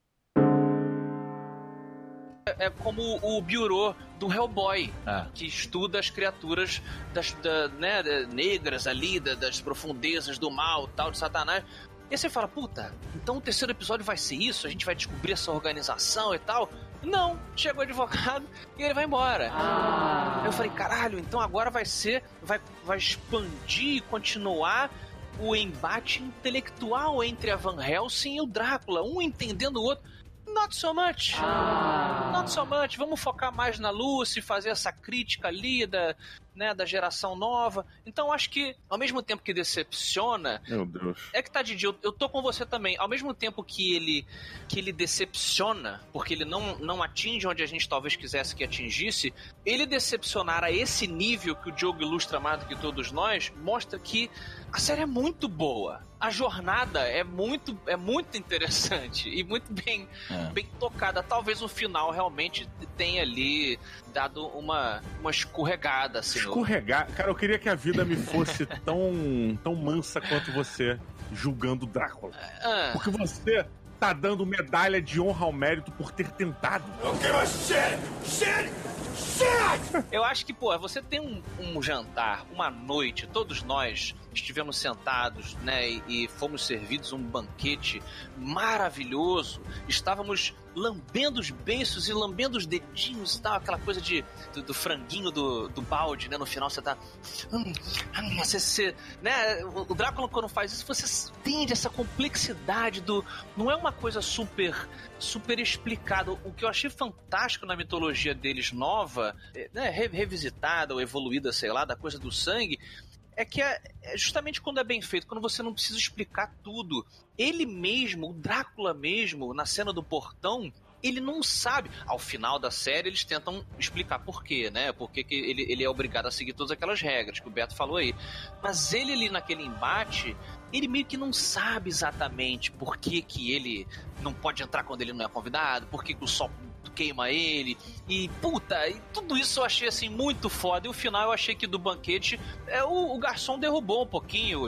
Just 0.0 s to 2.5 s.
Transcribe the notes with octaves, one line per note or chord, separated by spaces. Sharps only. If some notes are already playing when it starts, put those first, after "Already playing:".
D3 G#3 C4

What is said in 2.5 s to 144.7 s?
É, é como o Bureau do Hellboy, É. que estuda as criaturas das, da- né, negras ali, da- das profundezas do mal, tal, de Satanás. E aí você fala, puta, então o terceiro episódio vai ser isso? A gente vai descobrir essa organização e tal? Não, chega o advogado e ele vai embora. Eu falei, caralho, então agora vai ser, vai, vai expandir e continuar o embate intelectual entre a Van Helsing e o Drácula, um entendendo o outro. Not so much. Not so much. Vamos focar mais na Lucy, fazer essa crítica ali da, né, da geração nova. Então acho que, ao mesmo tempo que decepciona, Meu Deus. é que tá, Didi, eu, eu tô com você também. Ao mesmo tempo que ele que ele decepciona, porque ele não, não atinge onde a gente talvez quisesse que atingisse, ele decepcionar a esse nível que o Diogo ilustra mais do que todos nós, mostra que a série é muito boa. A jornada é muito, é muito interessante e muito bem, É. bem tocada. Talvez o final realmente tenha ali dado uma, uma escorregada, assim. Escorregar. Cara, eu queria que a vida me fosse tão, tão mansa quanto você julgando o Drácula. Ah. Porque você tá dando medalha de honra ao mérito por ter tentado. Eu acho que, pô, você tem um, um jantar, uma noite, todos nós estivemos sentados, né, e, e fomos servidos um banquete maravilhoso. Estávamos lambendo os beiços e lambendo os dedinhos e tal, aquela coisa de, do, do franguinho do, do balde, né? No final você tá. Hum, hum, você, você, né? O Drácula, quando faz isso, você entende essa complexidade do. Não é uma coisa super super explicado. O que eu achei fantástico na mitologia deles nova, é, né, re- revisitada ou evoluída, sei lá, da coisa do sangue, é que é, é justamente quando é bem feito, quando você não precisa explicar tudo. Ele mesmo, o Drácula mesmo, na cena do portão, ele não sabe. Ao final da série, eles tentam explicar por quê, né? Por que ele, ele é obrigado a seguir todas aquelas regras que o Beto falou aí. Mas ele ali naquele embate, ele meio que não sabe exatamente por que, que ele não pode entrar quando ele não é convidado, por que, que o sol queima ele. E, puta, e tudo isso eu achei assim muito foda. E o final eu achei que do banquete é, o, o garçom derrubou um pouquinho